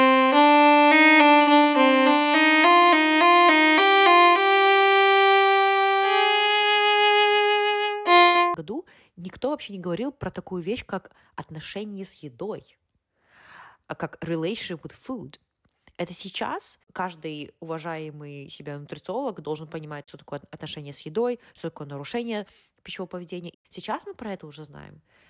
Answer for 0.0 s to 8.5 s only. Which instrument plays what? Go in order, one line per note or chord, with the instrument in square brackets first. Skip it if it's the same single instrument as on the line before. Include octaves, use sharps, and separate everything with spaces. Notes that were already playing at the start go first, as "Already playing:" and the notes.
Already playing: [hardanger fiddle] C4
D4
D#4
D4
D4
C4
D4
D#4
F4
D#4
F4
D#4
G4
F4
G4
G#4
F4